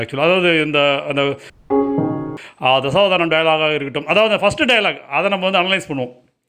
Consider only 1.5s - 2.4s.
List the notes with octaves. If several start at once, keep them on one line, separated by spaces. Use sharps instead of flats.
C#4 G#4
D#3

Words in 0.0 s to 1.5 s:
ஆக்சுவலாக அதாவது இந்த அந்த